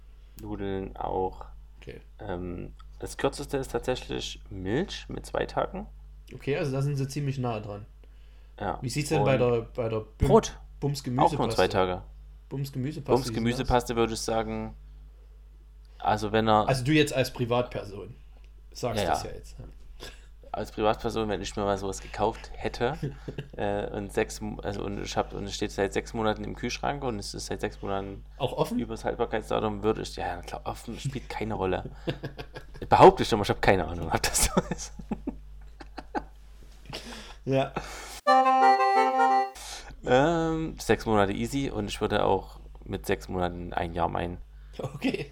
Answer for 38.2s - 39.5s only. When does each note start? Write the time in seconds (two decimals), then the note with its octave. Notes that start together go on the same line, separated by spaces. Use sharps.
38.27 C4 D5
38.44 C4 C5
38.61 G4 A#4
38.79 G4 C5
38.96 C4 A4
39.13 C4
39.19 A#4
39.30 G4